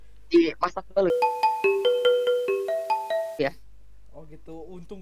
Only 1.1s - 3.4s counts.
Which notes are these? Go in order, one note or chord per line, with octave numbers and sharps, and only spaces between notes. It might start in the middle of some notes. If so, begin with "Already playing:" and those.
Already playing: B4
A5
A5
G4
B4
B4
B4
G4
E5
A5
E5